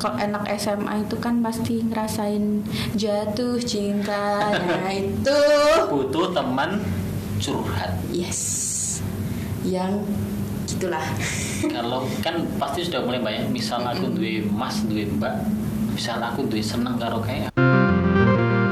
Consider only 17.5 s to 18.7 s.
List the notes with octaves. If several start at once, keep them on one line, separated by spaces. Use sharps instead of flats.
C3 F4
G3
F2
G3
G4
A#2
C5
A#2 F4
G3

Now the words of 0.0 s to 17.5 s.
anak SMA itu kan pasti ngerasain jatuh cinta. Nah itu Butuh teman curhat. yes, yang gitulah. Kalau kan pasti sudah mulai banyak. Misal aku duwe mas, duwe mbak, misal aku duwe seneng karo kayak